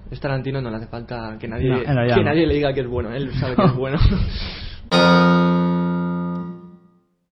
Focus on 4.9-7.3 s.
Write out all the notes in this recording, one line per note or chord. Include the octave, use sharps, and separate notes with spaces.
F2 A#4 F#5 D#6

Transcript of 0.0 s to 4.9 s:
Es Tarantino, no le hace falta que nadie, No, que no. nadie le diga que es bueno. Él sabe que es bueno.